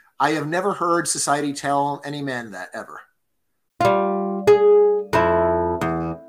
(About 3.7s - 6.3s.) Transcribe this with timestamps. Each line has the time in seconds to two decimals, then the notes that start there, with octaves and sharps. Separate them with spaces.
3.81 G3 F4
4.47 G#4
5.13 F2 E4
5.81 E2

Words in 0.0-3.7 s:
I have never heard society tell any man that ever.